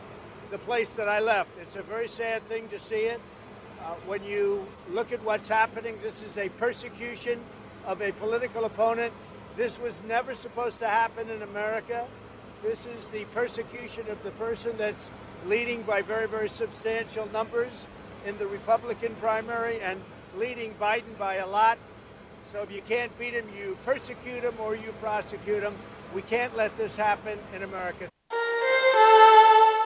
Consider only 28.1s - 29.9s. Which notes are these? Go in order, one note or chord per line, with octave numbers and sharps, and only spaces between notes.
A#4
C5
A4